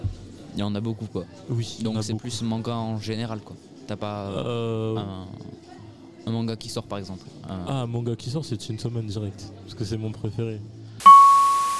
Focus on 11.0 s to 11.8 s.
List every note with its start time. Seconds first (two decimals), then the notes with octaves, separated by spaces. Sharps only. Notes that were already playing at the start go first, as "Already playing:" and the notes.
11.06 C#6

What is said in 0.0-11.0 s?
Il y en a beaucoup quoi. Oui. Donc c'est plus manga en général quoi. T'as pas un, un manga qui sort par exemple. Un- Ah, un manga qui sort, c'est Chainsaw Man direct, parce que c'est mon préféré.